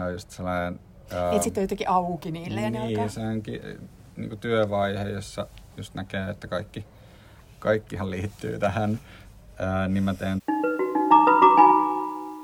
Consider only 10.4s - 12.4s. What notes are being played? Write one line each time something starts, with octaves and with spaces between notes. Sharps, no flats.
D#4
B4
F#4
D#4
D#4 A#5 D6
B4 B5 D#6
F#4 A#5 D6
D#4 G#5 B5